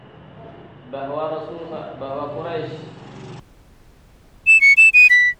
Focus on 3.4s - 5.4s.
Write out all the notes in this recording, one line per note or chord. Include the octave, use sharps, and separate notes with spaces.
E7
C#7
E7
D#7
B6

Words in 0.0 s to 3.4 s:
bahwa Rasulullah bahwa Quraisy